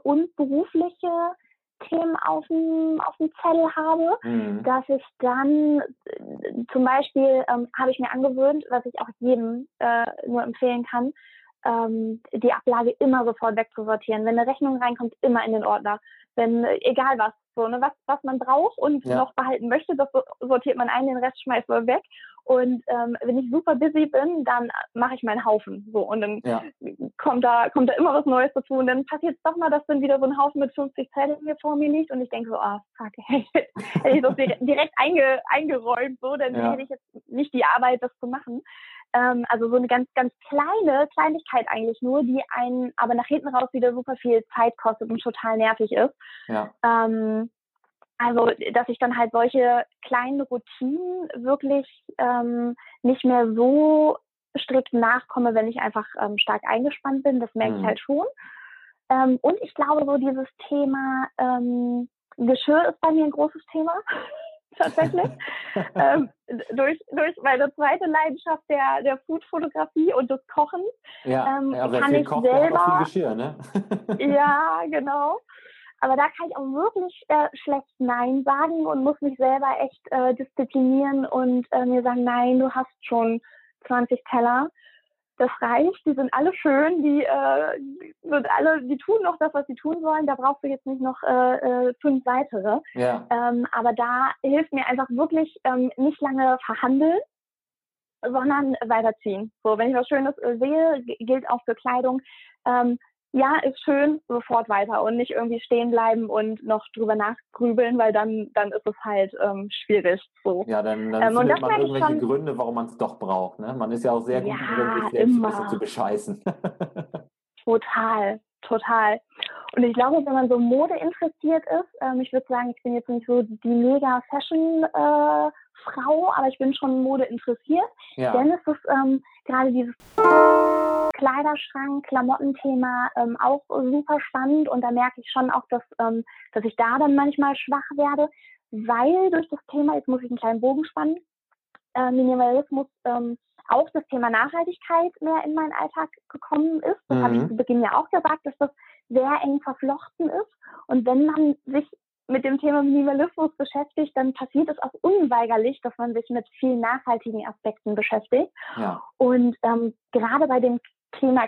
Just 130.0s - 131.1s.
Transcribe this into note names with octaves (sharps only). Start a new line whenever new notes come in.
A4
F4
D#4
A4